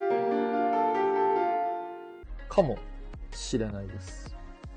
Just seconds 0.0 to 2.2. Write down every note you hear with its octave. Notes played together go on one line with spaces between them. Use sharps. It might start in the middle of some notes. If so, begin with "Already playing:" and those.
Already playing: F4 G4
A#3
D4
F4
A4
G4
A4
F4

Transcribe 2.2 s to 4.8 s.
かもしれないです。